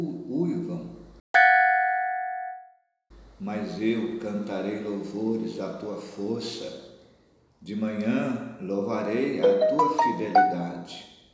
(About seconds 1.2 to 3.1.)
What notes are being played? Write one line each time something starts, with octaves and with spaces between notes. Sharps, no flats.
F5 F#5 F#6 G#6 A6 C#7